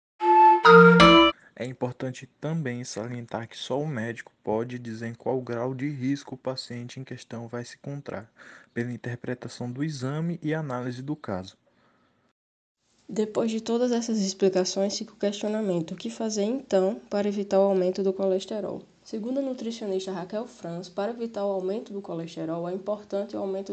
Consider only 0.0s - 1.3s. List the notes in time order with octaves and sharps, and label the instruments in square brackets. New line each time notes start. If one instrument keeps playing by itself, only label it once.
[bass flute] F4 [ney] A5
[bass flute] F3 [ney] A#4 [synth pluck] A#5 D#6 F6
[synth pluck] A1 E6 [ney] E4 [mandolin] D5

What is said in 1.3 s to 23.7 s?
É importante também salientar que só o médico pode dizer em qual grau de risco o paciente em questão vai se encontrar, pela interpretação do exame e análise do caso. Depois de todas essas explicações, fica o questionamento: o que fazer então para evitar o aumento do colesterol? Segundo a nutricionista Raquel Franz, para evitar o aumento do colesterol é importante o aumento